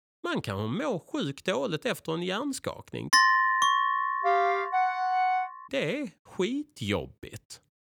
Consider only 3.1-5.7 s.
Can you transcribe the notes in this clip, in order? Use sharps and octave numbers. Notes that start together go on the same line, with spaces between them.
C6 A6 A#6
C#6
G4 F5
F#5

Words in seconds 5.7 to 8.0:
Det är skitjobbigt.